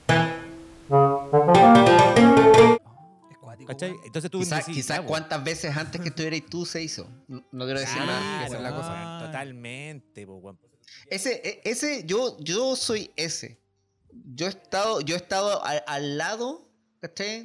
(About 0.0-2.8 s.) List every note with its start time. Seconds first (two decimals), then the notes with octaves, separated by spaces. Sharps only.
0.09 E3
0.92 C#3
1.33 D3
1.48 F3
1.55 G3
1.61 A#3
1.75 G3
1.86 F3
1.99 G3
2.16 A#3 C#4
2.37 A3
2.54 A3
2.58 A#3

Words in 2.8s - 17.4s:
Es cuático. Entonces tú Quizás quizá cuántas veces antes que estuvieras tú se hizo. No, no quiero decir Claro, nada. esa es la cosa. Totalmente, po. Ese, e- ese, yo, yo soy ese. Yo he estado, yo he estado al, al lado, ¿cachai?